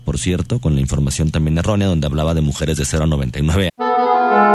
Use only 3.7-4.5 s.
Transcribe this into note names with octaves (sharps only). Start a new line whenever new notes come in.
B3 A4
B3
G#4
F4
G#3 A4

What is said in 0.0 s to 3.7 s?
por cierto, con la información también errónea, donde hablaba de mujeres de 0 a 99